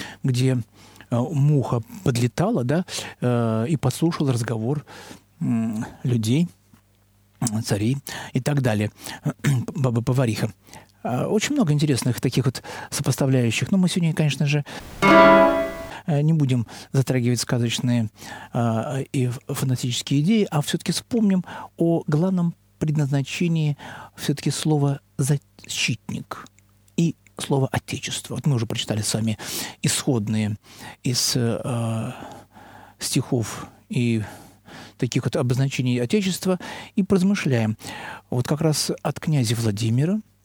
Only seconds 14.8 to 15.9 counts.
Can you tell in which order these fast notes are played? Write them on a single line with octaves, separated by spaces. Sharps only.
G3 G#3 C#4 E4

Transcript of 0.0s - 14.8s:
где Э, муха подлетала, да, э, и подслушала разговор людей, царей и так далее. Баба-повариха. Э, очень много интересных таких вот сопоставляющих. Но мы сегодня, конечно же,